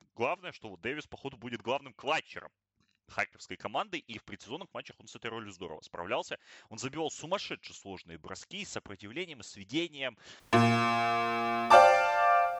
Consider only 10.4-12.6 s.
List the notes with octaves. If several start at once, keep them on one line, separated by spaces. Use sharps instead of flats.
A#2
C5 D5 F5 G5 A5 D6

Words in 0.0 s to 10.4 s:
главное, что вот Дэвис, походу, будет главным клатчером харьковской команды, и в предсезонных матчах он с этой ролью здорово справлялся. Он забивал сумасшедшие сложные броски с сопротивлением, с ведением,